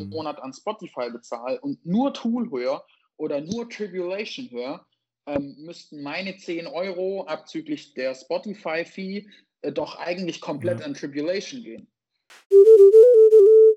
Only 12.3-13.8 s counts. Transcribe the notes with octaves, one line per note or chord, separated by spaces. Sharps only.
G4
A4
G4
A4
B4
A4
A4
G4
A4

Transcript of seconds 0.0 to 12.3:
im Monat an Spotify bezahle und nur Tool höre oder nur Tribulation höre, ähm, müssten meine 10 Euro abzüglich der Spotify-Fee äh, doch eigentlich komplett an Tribulation gehen